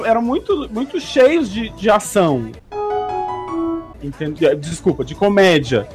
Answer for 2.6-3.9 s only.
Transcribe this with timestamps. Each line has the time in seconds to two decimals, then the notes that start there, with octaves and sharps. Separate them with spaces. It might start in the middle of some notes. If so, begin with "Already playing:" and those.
2.71 G#4 G#5
2.90 F#5
3.09 F#4 G#5
3.28 B5
3.47 E4 C#6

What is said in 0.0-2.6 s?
eram muito, muito cheios de, de ação,